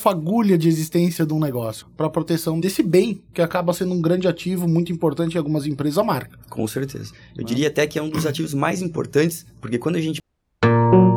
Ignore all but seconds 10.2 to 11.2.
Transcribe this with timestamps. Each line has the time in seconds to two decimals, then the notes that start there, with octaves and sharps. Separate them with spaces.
10.63 A#2
10.93 F#3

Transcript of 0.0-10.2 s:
fagulha de existência de um negócio, para a proteção desse bem, que acaba sendo um grande ativo muito importante em algumas empresas, a marca. Com certeza. Eu diria até que é um dos ativos mais importantes, porque quando a gente